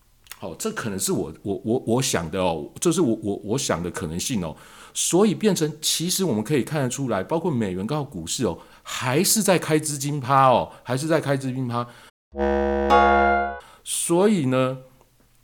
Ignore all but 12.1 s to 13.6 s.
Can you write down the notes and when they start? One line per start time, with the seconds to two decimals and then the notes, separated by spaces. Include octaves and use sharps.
12.35 C#2
12.90 G#4 B4 C#5 F5